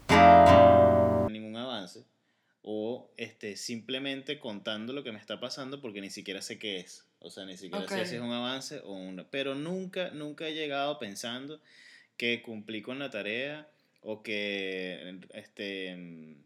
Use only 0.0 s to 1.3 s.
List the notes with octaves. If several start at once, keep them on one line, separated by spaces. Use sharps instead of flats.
F2 G#3 A3 D#4 E4 D5
F#2 A#2 G3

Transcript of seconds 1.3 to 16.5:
ningún avance o este, simplemente contando lo que me está pasando porque ni siquiera sé qué es. O sea, ni siquiera sé si es un avance o un... Pero nunca, nunca he llegado pensando que cumplí con la tarea o que este,